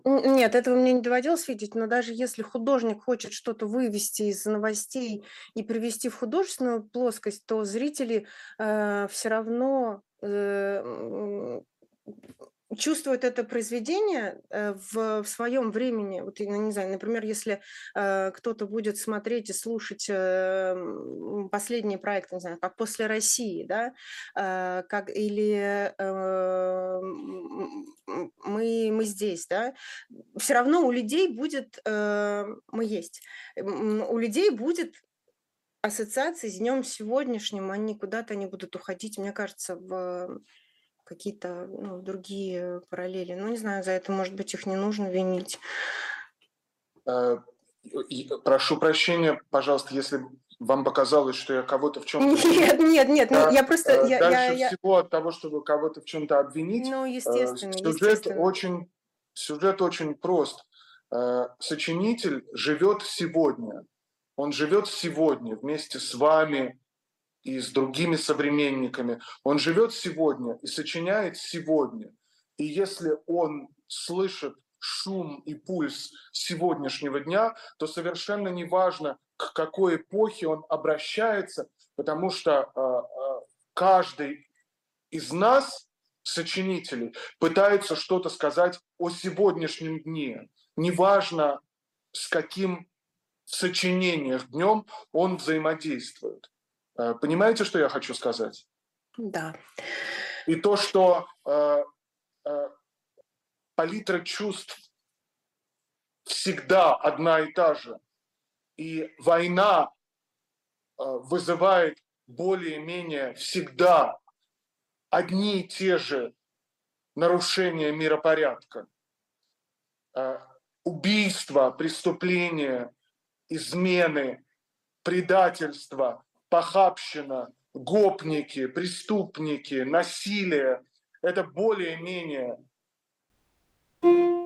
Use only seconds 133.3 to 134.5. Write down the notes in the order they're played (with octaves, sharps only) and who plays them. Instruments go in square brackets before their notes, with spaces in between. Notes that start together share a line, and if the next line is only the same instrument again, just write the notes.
[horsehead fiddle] F4